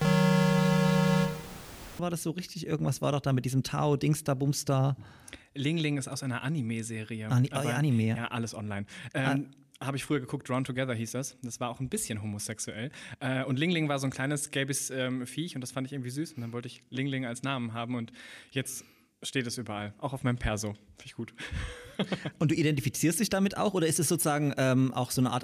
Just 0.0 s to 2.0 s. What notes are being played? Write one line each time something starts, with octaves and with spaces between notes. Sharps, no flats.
D#3 F#3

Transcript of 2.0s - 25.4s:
War das so richtig? Irgendwas war doch da mit diesem Tao, Dingsda, Bumstar. Ling Ling ist aus einer Anime-Serie. Ani oh, ja, Anime. Ja, alles online. Ähm, ah. habe ich früher geguckt, Drawn Together hieß das. Das war auch ein bisschen homosexuell. Äh, und Ling Ling war so ein kleines gelbes ähm, Viech und das fand ich irgendwie süß. Und dann wollte ich Ling Ling als Namen haben und jetzt steht es überall. Auch auf meinem Perso. Finde ich gut. und du identifizierst dich damit auch oder ist es sozusagen ähm, auch so eine Art